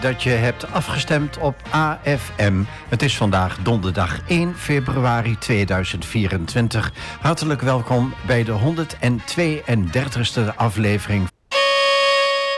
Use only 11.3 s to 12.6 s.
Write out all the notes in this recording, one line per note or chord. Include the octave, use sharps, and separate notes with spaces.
C#5 D#5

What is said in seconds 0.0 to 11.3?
dat je hebt afgestemd op AFM. Het is vandaag donderdag 1 februari 2024. Hartelijk welkom bij de 132e aflevering